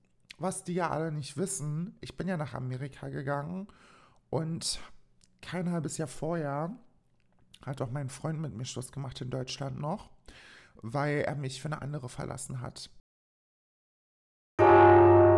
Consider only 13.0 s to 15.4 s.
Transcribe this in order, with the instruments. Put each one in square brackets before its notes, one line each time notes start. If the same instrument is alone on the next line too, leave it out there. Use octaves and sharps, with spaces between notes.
[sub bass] G2 [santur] F#3 G#3 D#4 [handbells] F4 G4 A5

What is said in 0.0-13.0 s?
was die ja alle nicht wissen, ich bin ja nach Amerika gegangen und kein halbes Jahr vorher hat auch mein Freund mit mir Schluss gemacht in Deutschland noch, weil er mich für eine andere verlassen hat.